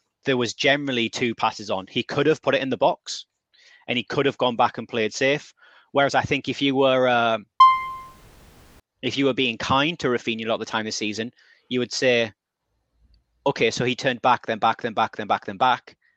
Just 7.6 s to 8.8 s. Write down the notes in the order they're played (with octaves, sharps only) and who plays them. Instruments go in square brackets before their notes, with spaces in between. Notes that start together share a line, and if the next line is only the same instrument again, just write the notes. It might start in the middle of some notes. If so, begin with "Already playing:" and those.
Already playing: [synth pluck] C6